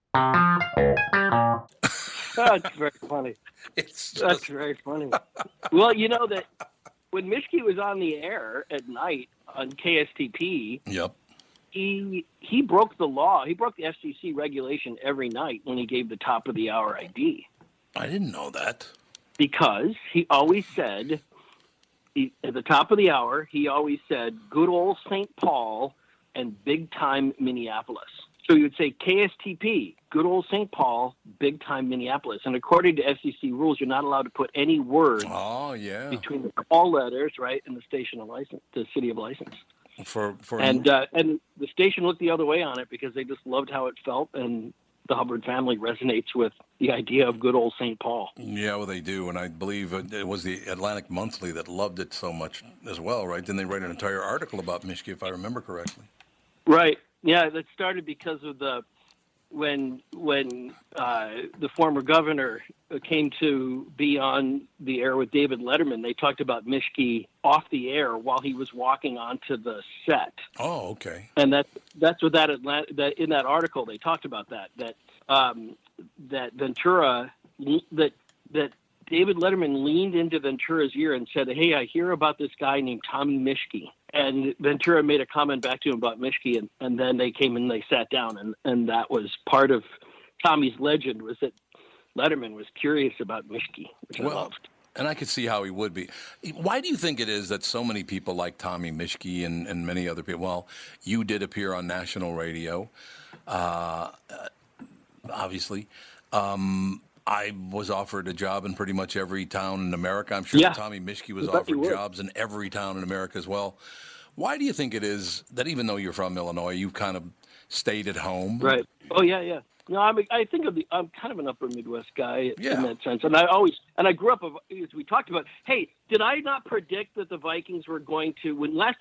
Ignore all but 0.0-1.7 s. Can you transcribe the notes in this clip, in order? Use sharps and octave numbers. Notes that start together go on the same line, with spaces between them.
C3
F3
F5
C#2
G#5
G3
A#2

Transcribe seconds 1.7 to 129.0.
That's very funny. It's That's very funny. well, you know that when Mischke was on the air at night on KSTP, Yep. he he broke the law. He broke the FCC regulation every night when he gave the top of the hour ID I didn't know that. because he always said he, at the top of the hour he always said good old St. Paul and big time Minneapolis. So you would say KSTP, good old St. Paul, big time Minneapolis. And according to FCC rules, you're not allowed to put any words Oh, yeah. between the call letters, right, and the station of license, the city of license. For, for And uh, and the station looked the other way on it because they just loved how it felt, and the Hubbard family resonates with the idea of good old St. Paul. Yeah, well, they do, and I believe it it was the Atlantic Monthly that loved it so much as well, right? Then they write an entire article about Mischke, if I remember correctly. Right. Yeah, that started because of the when when uh, the former governor came to be on the air with David Letterman. They talked about Mischke off the air while he was walking onto the set. Oh, okay. and that that's what that, that in that article they talked about that that um, that Ventura that that David Letterman leaned into Ventura's ear and said, "Hey, I hear about this guy named Tommy Mischke." And Ventura made a comment back to him about Mischke, and, and then they came and they sat down, and, and that was part of Tommy's legend was that Letterman was curious about Mischke, which I loved. and I could see how he would be. Why do you think it is that so many people like Tommy Mischke and, and many other people? Well, you did appear on national radio, uh, uh, obviously. Um, I was offered a job in pretty much every town in America. I'm sure Yeah. Tommy Mischke was I bet you offered jobs in every town in America as well. Why do you think it is that even though you're from Illinois, you've kind of stayed at home? Right. Oh yeah, yeah. No, I'm, I think of the, I'm kind of an upper Midwest guy Yeah. in that sense, and I always and I grew up as we talked about. Hey, did I not predict that the Vikings were going to? When last